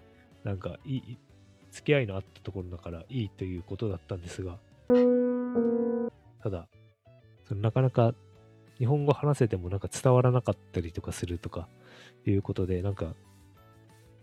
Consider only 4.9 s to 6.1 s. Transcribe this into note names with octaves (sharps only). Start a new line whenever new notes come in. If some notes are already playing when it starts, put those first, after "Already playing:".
Already playing: B3
A#3